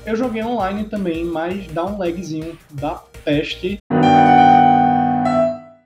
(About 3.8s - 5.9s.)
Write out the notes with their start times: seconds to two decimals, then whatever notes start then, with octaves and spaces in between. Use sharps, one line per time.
3.90 G2 D#3 F#3 B3 D4
4.03 G5
4.14 F#5
4.26 F#5
4.38 G5
4.49 F#5
5.25 E5